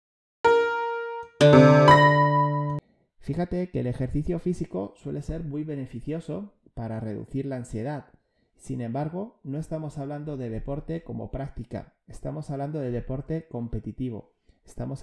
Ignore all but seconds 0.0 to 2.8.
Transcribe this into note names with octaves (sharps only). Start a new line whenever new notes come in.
A#4
D3
C3
B5 A#6